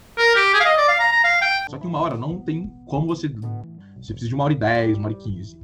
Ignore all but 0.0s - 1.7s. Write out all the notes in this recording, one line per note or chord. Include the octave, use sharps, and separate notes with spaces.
A#4
G4
G#4
F5
D#5
D5
F5
A#5
A#5
F5
G5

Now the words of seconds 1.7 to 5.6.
Só que uma hora não tem como você Você precisa de uma hora e dez, uma hora e quinze.